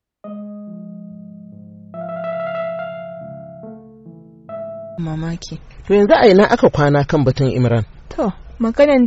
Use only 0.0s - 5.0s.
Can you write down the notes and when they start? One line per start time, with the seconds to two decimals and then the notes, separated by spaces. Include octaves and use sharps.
0.24 G#3 D#5
0.67 F3
1.10 G#2
1.52 G#2
1.94 F3 E5
2.01 F5
2.09 E5
2.16 F5
2.24 E5
2.32 F5
2.36 C#3 E5
2.47 F5
2.55 E5
2.79 C#2 F5
3.22 C#2
3.63 A3
4.06 E3
4.48 G#2 E5